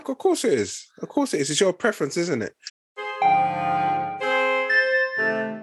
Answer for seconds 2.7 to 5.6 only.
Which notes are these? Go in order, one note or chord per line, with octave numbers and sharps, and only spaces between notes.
G#4 C5
G#2 D3 F3 G5
C4 G#4 C5
C5 A6
C3 D#3 A3